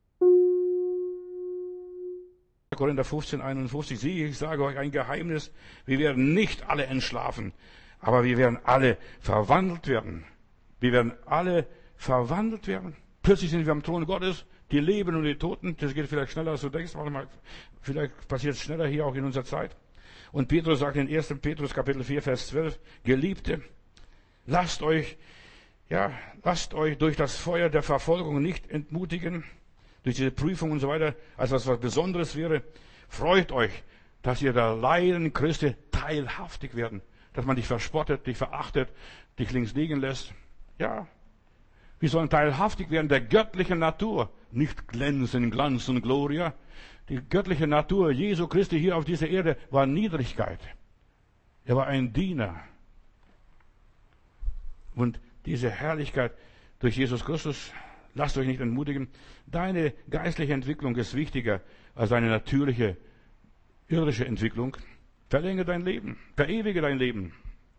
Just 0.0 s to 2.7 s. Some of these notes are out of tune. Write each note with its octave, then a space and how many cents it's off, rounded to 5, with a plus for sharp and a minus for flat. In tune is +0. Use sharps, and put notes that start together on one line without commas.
F#4 -45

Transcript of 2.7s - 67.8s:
Korinther 15, 51, sieh, ich sage euch ein Geheimnis, wir werden nicht alle entschlafen, aber wir werden alle verwandelt werden. Wir werden alle verwandelt werden. Plötzlich sind wir am Thron Gottes die Leben und die Toten, das geht vielleicht schneller, als du denkst, manchmal, vielleicht passiert es schneller hier auch in unserer Zeit. Und Petrus sagt in 1. Petrus Kapitel 4, Vers 12, Geliebte, lasst euch, ja, lasst euch durch das Feuer der Verfolgung nicht entmutigen, durch diese Prüfung und so weiter, als was was Besonderes wäre. Freut euch, dass ihr der Leiden Christi teilhaftig werden, dass man dich verspottet, dich verachtet, dich links liegen lässt. Ja, wir sollen teilhaftig werden der göttlichen Natur, nicht glänzen, Glanz und Gloria. Die göttliche Natur Jesu Christi hier auf dieser Erde war Niedrigkeit. Er war ein Diener. Und diese Herrlichkeit durch Jesus Christus, lasst euch nicht entmutigen, deine geistliche Entwicklung ist wichtiger als deine natürliche irdische Entwicklung. Verlängere dein Leben, verewige dein Leben.